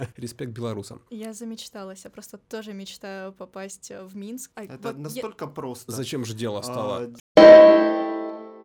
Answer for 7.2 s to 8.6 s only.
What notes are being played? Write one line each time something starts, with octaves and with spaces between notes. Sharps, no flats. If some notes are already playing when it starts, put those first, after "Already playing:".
A3 E4 G4 C5 D#5